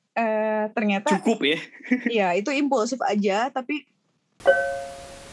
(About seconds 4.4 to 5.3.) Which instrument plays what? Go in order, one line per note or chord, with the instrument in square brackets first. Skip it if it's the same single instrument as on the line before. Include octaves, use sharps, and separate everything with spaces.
[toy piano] C#5 F5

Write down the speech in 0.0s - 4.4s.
eh, ternyata cukup ya ya itu impulsif aja, tapi